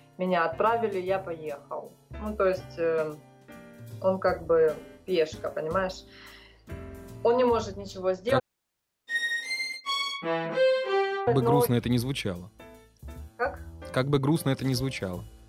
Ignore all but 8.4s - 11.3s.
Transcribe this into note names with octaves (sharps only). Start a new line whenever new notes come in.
A#6
C7
C#6
E3
C5
G4